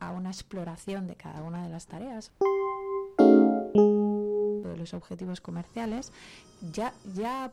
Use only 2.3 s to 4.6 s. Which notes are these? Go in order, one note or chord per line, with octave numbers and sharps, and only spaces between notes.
G4 C6
A3 C#4 D#4 F#4 G#4 F5
G#3 G#4